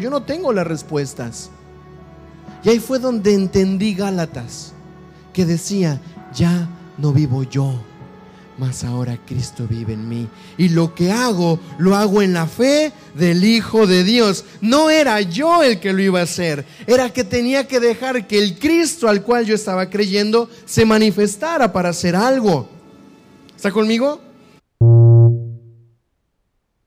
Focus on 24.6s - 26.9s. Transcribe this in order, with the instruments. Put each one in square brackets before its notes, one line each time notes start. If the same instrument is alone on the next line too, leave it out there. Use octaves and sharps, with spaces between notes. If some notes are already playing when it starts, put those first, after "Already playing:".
[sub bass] A#2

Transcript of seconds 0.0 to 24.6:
Yo no tengo las respuestas. Y ahí fue donde entendí Gálatas, que decía, ya no vivo yo, mas ahora Cristo vive en mí. Y lo que hago, lo hago en la fe del Hijo de Dios. No era yo el que lo iba a hacer, era que tenía que dejar que el Cristo al cual yo estaba creyendo se manifestara para hacer algo. ¿Está conmigo?